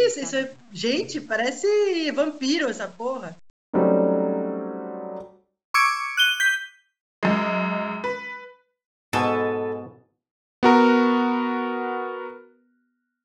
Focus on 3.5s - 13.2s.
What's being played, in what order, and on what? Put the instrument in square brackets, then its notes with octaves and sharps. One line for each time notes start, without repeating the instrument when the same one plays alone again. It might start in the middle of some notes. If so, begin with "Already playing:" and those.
[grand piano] F#3 G3 A3 C4 C#4 D#4
[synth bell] C#6 D6 E6 G#6 C#7 D7
F#6 D#7 G7
G6 B6
[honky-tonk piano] F#2 G#3
B4
[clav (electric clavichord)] G#2 B2 [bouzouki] A4 B4 G#5
[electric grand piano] B3 F#4 A#4